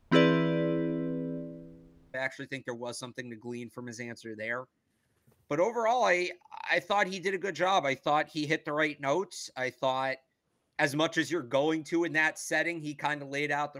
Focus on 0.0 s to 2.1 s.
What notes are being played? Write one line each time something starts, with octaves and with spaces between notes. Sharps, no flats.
E3 C4 E4 G#4 B4 D5